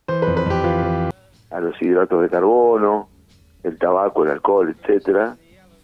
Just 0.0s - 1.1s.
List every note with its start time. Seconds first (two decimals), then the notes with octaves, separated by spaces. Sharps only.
0.08 E3 C5
0.22 F2 B4
0.37 B4
0.46 F2 G4
0.64 E3 F4
0.83 E3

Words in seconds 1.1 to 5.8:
a los hidratos de carbono, el tabaco, el alcohol, etcétera,